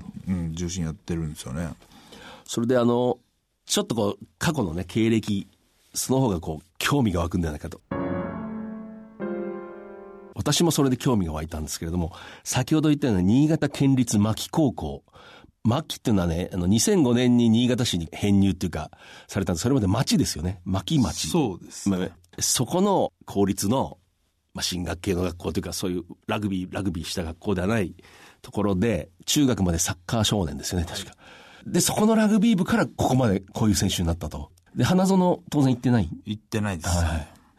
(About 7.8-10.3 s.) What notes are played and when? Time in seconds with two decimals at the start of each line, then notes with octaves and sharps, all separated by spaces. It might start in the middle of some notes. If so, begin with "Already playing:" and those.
7.91 G1 C2 F#2 F3 C#5
8.23 A3
9.20 G3 G#3 F4 C5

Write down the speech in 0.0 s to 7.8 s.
うん、重心やってるんですよね。それであの、ちょっとこう、過去のね、経歴、その方がこう、興味が湧くんじゃないかと。